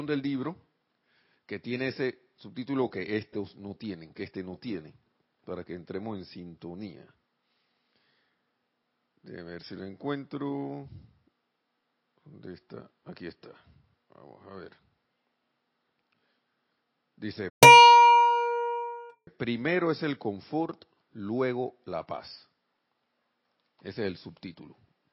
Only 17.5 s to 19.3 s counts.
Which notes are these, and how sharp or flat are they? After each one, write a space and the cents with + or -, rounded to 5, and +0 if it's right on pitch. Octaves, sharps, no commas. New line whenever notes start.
A#4 +30